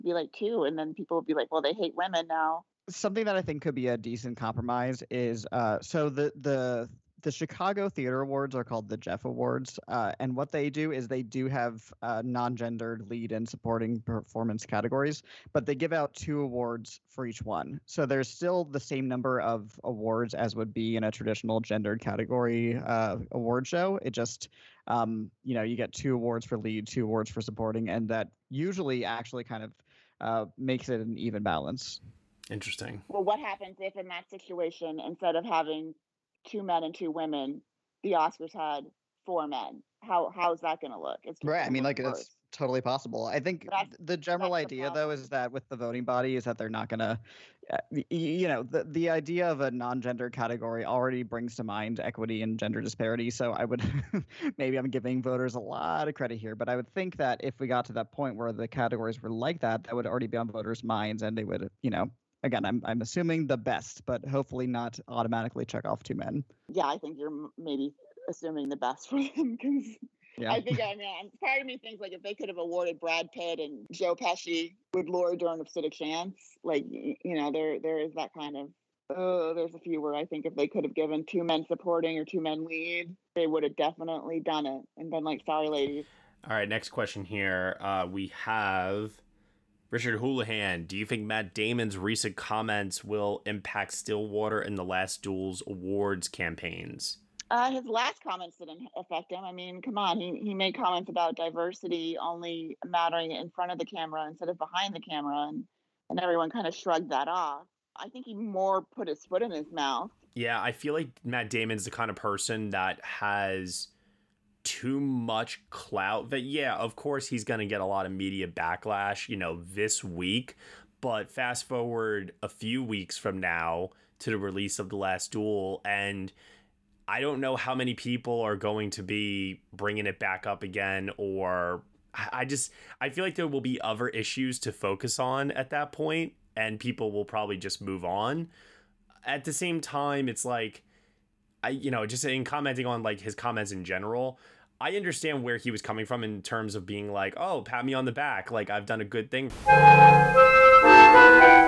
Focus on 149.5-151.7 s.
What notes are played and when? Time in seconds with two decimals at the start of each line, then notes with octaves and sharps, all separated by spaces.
149.67 C2 D3 F3 B4 C5 G#5
150.34 C5 E6
150.82 A#3 D#4 F#4 G#4 C5 A5
151.13 B3 E4 F4 B4
151.40 E4 F#5 G5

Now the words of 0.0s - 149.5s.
be like two, and then people would be like, "Well, they hate women now." Something that I think could be a decent compromise is uh, so the the the Chicago Theater Awards are called the Jeff Awards, uh, and what they do is they do have uh, non-gendered lead and supporting performance categories, but they give out two awards for each one. So there's still the same number of awards as would be in a traditional gendered category uh, award show. It just, um, you know, you get two awards for lead, two awards for supporting, and that usually actually kind of uh, makes it an even balance. Interesting. Well, what happens if in that situation, instead of having two men and two women, the Oscars had four men. How how is that going to look? It's right. I mean, like worse. it's totally possible. I think That's- the general that's the idea, though, is that with the voting body, is that they're not going to, uh, you know, the the idea of a non-gender category already brings to mind equity and gender disparity. So I would, maybe I'm giving voters a lot of credit here, but I would think that if we got to that point where the categories were like that, that would already be on voters' minds, and they would, you know. Again, I'm I'm assuming the best, but hopefully not automatically check off two men. yeah, I think you're maybe assuming the best for them because Yeah. I think I mean I'm- part of me thinks like if they could have awarded Brad Pitt and Joe Pesci with Laura Dern of Stood a Chance, like you know there there is that kind of oh there's a few where I think if they could have given two men supporting or two men lead, they would have definitely done it and been like sorry ladies. All right, next question here. Uh, we have Richard Houlihan. Do you think Matt Damon's recent comments will impact Stillwater in the Last Duels awards campaigns? Uh, his last comments didn't affect him. I mean, come on, he he made comments about diversity only mattering in front of the camera instead of behind the camera, and and everyone kind of shrugged that off. I think he more put his foot in his mouth. Yeah, I feel like Matt Damon's the kind of person that has too much clout that yeah, of course he's going to get a lot of media backlash, you know, this week, but fast forward a few weeks from now to the release of The Last Duel and I don't know how many people are going to be bringing it back up again or I just I feel like there will be other issues to focus on at that point and people will probably just move on. At the same time, it's like, I, you know, just in commenting on like his comments in general, I understand where he was coming from in terms of being like, oh, pat me on the back. Like, I've done a good thing